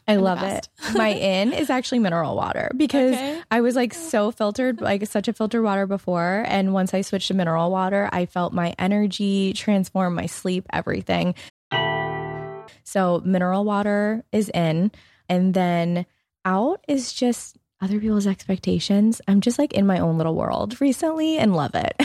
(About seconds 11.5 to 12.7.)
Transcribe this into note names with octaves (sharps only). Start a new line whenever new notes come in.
D#1 A3 G4 B5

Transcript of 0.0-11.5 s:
I love it. My in is actually mineral water because okay. I was like so filtered, like such a filtered water before. And once I switched to mineral water, I felt my energy transform, my sleep, everything.